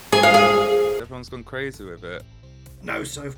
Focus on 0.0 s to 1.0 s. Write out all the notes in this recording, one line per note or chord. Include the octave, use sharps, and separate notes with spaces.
G#4
F5
G#4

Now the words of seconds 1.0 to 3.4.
Everyone's gone crazy with it. No self